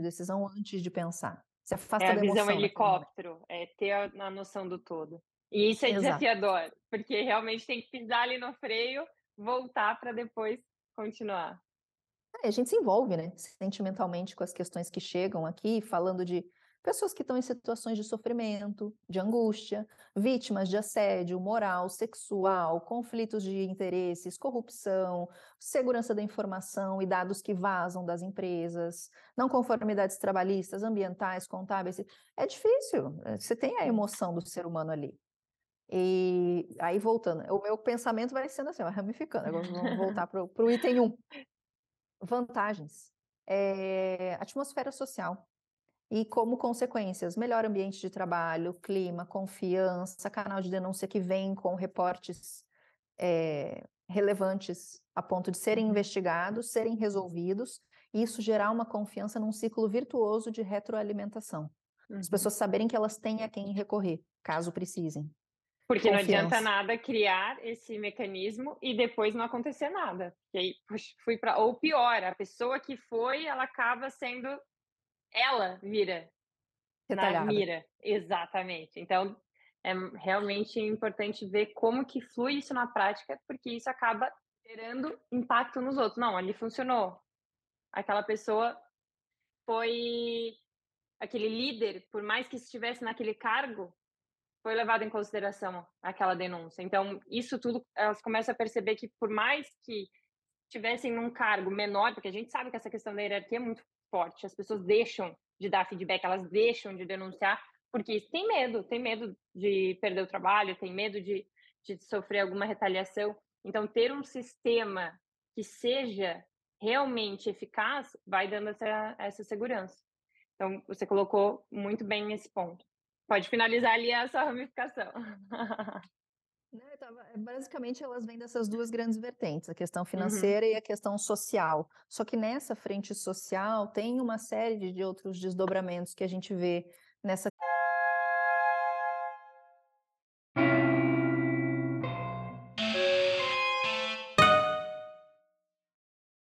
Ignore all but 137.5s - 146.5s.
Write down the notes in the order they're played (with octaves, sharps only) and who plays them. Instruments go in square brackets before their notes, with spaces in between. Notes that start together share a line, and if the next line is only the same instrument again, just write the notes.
[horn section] C5 F5 G#5
[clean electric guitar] C3 C#4 E4 F4
B1 C5
[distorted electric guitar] F#3 C4 [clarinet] A3
[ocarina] F#4 [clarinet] C#5
[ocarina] C5 [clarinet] C6
[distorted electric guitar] G#5
A3
[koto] D#5 F#5